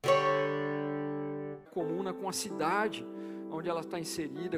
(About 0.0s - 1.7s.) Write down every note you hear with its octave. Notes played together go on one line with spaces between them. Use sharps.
D3 G3 C#5